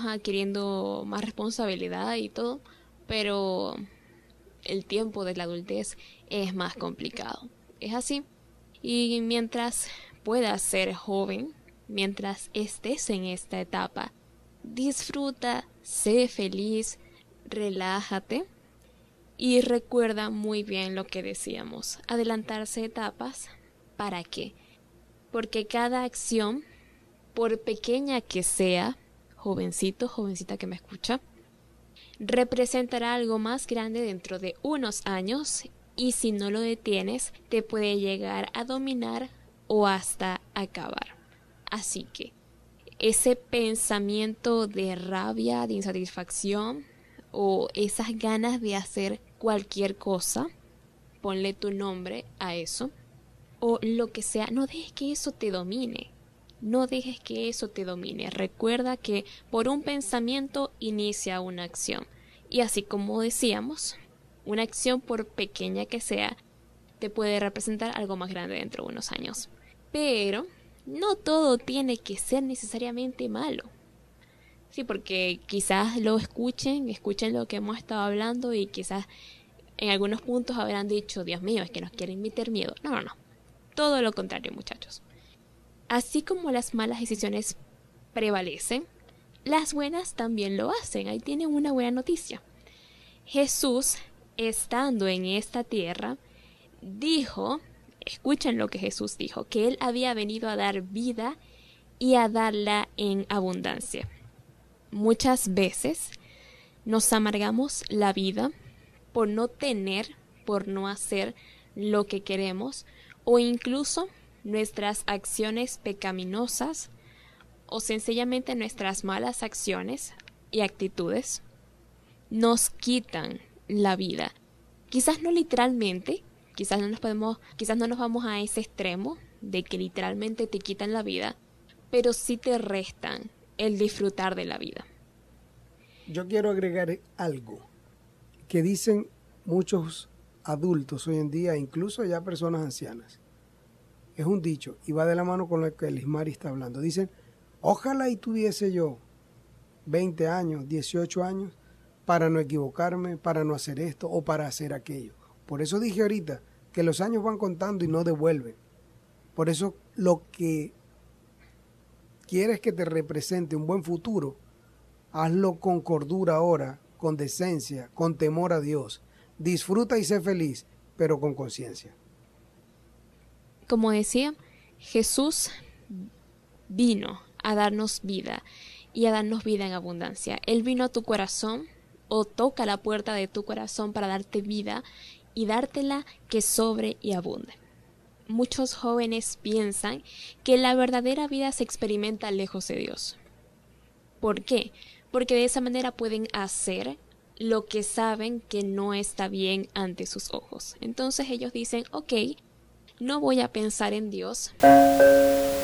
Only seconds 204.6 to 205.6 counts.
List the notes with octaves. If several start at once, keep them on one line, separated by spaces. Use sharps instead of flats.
C#4 C#5 F5
G#4 C#5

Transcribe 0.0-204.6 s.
adquiriendo más responsabilidad y todo, pero el tiempo de la adultez es más complicado. Es así. Y mientras puedas ser joven, mientras estés en esta etapa, disfruta, sé feliz, relájate y recuerda muy bien lo que decíamos, adelantarse etapas, ¿para qué? Porque cada acción, por pequeña que sea, jovencito, jovencita que me escucha, representará algo más grande dentro de unos años y si no lo detienes te puede llegar a dominar o hasta acabar. Así que ese pensamiento de rabia, de insatisfacción o esas ganas de hacer cualquier cosa, ponle tu nombre a eso o lo que sea, no dejes que eso te domine. No dejes que eso te domine. Recuerda que por un pensamiento inicia una acción. Y así como decíamos, una acción por pequeña que sea, te puede representar algo más grande dentro de unos años. Pero no todo tiene que ser necesariamente malo. Sí, porque quizás lo escuchen, escuchen lo que hemos estado hablando y quizás En algunos puntos habrán dicho, Dios mío, es que nos quieren meter miedo. No, no, no. Todo lo contrario, muchachos. Así como las malas decisiones prevalecen, las buenas también lo hacen. Ahí tienen una buena noticia. Jesús, estando en esta tierra, dijo, escuchen lo que Jesús dijo, que Él había venido a dar vida y a darla en abundancia. Muchas veces nos amargamos la vida por no tener, por no hacer lo que queremos o incluso nuestras acciones pecaminosas o sencillamente nuestras malas acciones y actitudes nos quitan la vida. Quizás no literalmente, quizás no nos podemos, quizás no nos vamos a ese extremo de que literalmente te quitan la vida, pero sí te restan el disfrutar de la vida. Yo quiero agregar algo que dicen muchos adultos hoy en día, incluso ya personas ancianas. Es un dicho y va de la mano con lo que el Ismari está hablando. Dicen, ojalá y tuviese yo 20 años, 18 años, para no equivocarme, para no hacer esto o para hacer aquello. Por eso dije ahorita que los años van contando y no devuelven. Por eso lo que quieres que te represente un buen futuro, hazlo con cordura ahora, con decencia, con temor a Dios. Disfruta y sé feliz, pero con conciencia. Como decía, Jesús vino a darnos vida y a darnos vida en abundancia. Él vino a tu corazón o toca la puerta de tu corazón para darte vida y dártela que sobre y abunde. Muchos jóvenes piensan que la verdadera vida se experimenta lejos de Dios. ¿Por qué? Porque de esa manera pueden hacer lo que saben que no está bien ante sus ojos. Entonces ellos dicen, ok, no voy a pensar en Dios,